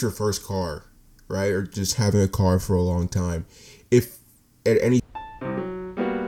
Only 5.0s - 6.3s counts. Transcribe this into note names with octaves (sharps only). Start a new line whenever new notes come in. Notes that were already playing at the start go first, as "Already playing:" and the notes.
A5
C2 C3
F#3
G3 A#3 B3 F#4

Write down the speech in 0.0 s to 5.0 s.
your first car, right? Or just having a car for a long time. If at any